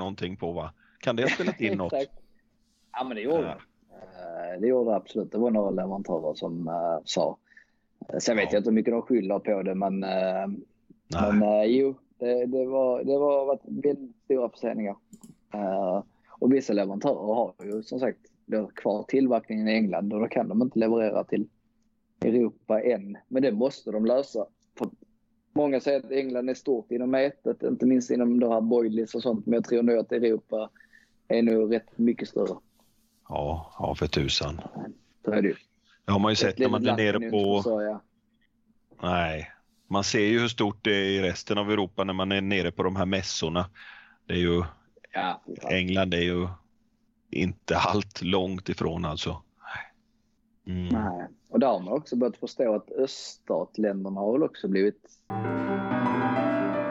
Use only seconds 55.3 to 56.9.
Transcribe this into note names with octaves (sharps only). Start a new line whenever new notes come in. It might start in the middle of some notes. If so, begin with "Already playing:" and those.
Already playing: A2 G3
C2
G3
B2
B5
C2
G5
D4 E5
G3
D5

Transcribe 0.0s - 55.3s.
någonting på va? Kan det ha spelat in något? Ja men det gjorde Ja. det. Eh, det gjorde det absolut. Det var några leverantörer som uh, sa. Sen vet Ja. jag inte hur mycket de skyller på det men, uh, men uh, jo, det, det var, det var varit väldigt stora förseningar. Uh, och vissa leverantörer har ju som sagt kvar tillverkningen i England och då kan de inte leverera till Europa än. Men det måste de lösa. För många säger att England är stort inom mätet, inte minst inom det här boilies och sånt. Men jag tror nog att Europa är nog rätt mycket större. Ja, ja för tusan. Så är det ju. Det har man ju sett när man är nere på... inte försörja. Nej. Man ser ju hur stort det är i resten av Europa när man är nere på de här mässorna. Det är ju... Ja. England är ju inte allt långt ifrån alltså. Mm. Nej. Och där har man också börjat förstå att öststatländerna har väl också blivit